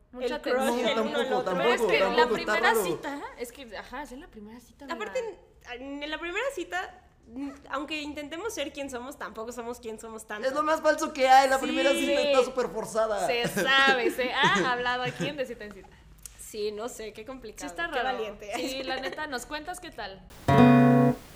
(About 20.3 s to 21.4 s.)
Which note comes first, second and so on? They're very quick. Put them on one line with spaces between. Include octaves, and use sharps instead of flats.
C#3 A3 B3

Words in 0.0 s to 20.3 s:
Mucha el crush No, uno tampoco, otro. Pero es que tampoco, la primera cita, es que, ajá, es en la primera cita. Aparte, en, en la primera cita, aunque intentemos ser quien somos, tampoco somos quien somos tanto. Es lo más falso que hay, la Sí. primera cita está súper forzada. se sabe, se ha hablado aquí en de cita en cita. Sí, no sé, qué Sí, complicado. está qué valiente. Sí, la neta, ¿nos cuentas qué tal?